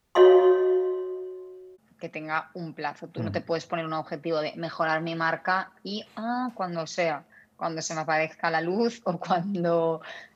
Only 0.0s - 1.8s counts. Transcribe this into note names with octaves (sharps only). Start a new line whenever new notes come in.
F#4 C#5 D#5 F5 C6